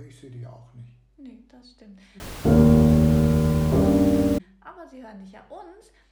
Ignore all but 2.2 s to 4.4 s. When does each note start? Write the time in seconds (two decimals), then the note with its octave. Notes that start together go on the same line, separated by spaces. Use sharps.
2.44 F1 D#2 D#3 A#3
3.72 G2 G3 A#3 C#4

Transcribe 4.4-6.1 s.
Aber sie hören dich ja. Und